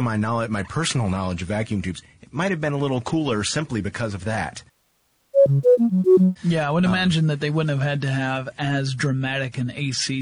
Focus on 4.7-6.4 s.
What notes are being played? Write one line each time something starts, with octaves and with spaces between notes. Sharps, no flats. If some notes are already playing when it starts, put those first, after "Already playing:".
C#5
C#3
B4
A#3
F#3
F#4
F#3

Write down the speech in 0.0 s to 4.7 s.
my knowledge, my personal knowledge of vacuum tubes, it might have been a little cooler simply because of that.